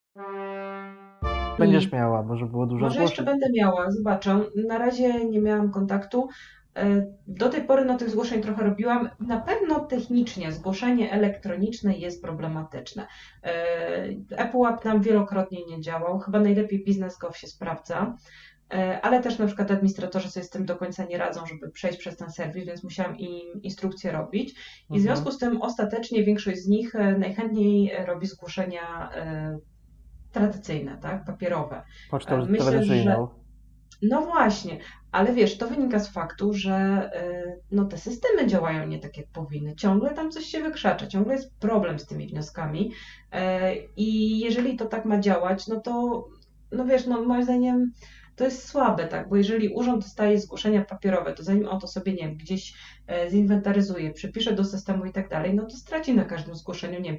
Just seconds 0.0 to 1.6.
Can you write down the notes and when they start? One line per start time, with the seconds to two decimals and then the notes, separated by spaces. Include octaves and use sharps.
0.17 G3
1.22 C2 F4 A4 D5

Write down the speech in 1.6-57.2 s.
będziesz miała, może było dużo Może jeszcze będę miała, zobaczę. Na razie nie miałam kontaktu. E, do tej pory no, tych zgłoszeń trochę robiłam. Na pewno technicznie zgłoszenie elektroniczne jest problematyczne. ePUAP nam wielokrotnie nie działał, chyba najlepiej Biznes.gov się sprawdza. E, ale też na przykład administratorzy sobie z tym do końca nie radzą, żeby przejść przez ten serwis, więc musiałam im instrukcje robić. I w mhm. związku z tym ostatecznie większość z nich e, najchętniej robi zgłoszenia e, tradycyjne, tak, papierowe. Pocztą Myślę, tradycyjną. Że... No właśnie, ale wiesz, to wynika z faktu, że no, te systemy działają nie tak, jak powinny. Ciągle tam coś się wykrzacza, ciągle jest problem z tymi wnioskami. I jeżeli to tak ma działać, no to, no wiesz, no moim zdaniem to jest słabe, tak, bo jeżeli urząd dostaje zgłoszenia papierowe, to zanim on to sobie, nie wiem, gdzieś e, zinwentaryzuje, przypisze do systemu i tak dalej, no to straci na każdym zgłoszeniu, nie